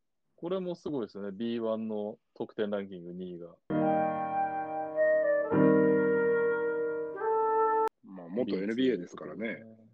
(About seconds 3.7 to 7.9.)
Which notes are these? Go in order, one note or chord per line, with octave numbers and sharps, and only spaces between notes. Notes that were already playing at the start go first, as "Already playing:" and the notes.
Already playing: D#3 G3 A#3 D#4
G5
D#5
D5
A4
D#3 G3 C4 A#4
G4
A4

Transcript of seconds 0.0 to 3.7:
これもすごいですね。B1 の得点ランキング2位が。